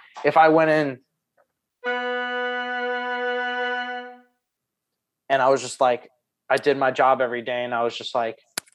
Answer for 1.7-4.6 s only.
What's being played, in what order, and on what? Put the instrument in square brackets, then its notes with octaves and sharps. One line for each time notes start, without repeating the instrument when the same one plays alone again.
[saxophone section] B3 B4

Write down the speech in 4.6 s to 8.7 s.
and I was just like, I did my job every day, and I was just like,